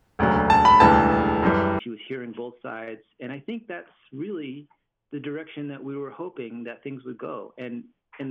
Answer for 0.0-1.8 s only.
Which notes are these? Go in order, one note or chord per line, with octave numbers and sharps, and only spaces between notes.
E1 D2 C#3 F#3
A5
B5
E1 D2 C#3 E3 G3 A5
F#2 E3 G3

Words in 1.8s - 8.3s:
she was hearing both sides. And I think that's really the direction that we were hoping that things would go, and in